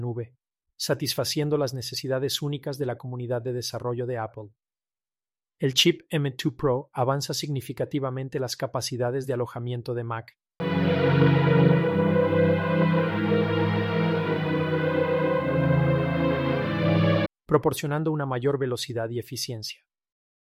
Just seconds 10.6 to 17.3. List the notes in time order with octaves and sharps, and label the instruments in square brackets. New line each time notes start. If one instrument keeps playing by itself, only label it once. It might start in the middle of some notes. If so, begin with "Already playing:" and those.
Already playing: [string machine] F#2 C#3 E3 B4
A#4
B4
A#4
G2 E3 B4
C5
B4
G#2 E3 A#4
A#4
F#2 D#3 B4
C5
C5
E2 C#3 E3 C5
G#2 E3 D5
C#5